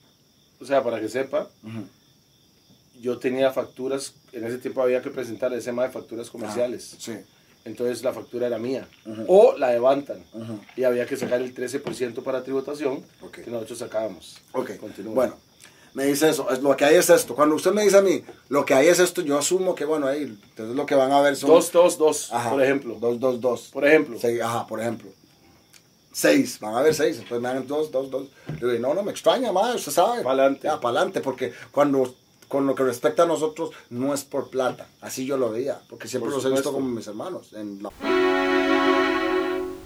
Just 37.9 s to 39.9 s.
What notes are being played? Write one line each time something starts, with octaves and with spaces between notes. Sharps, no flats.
C#4 E4 F#4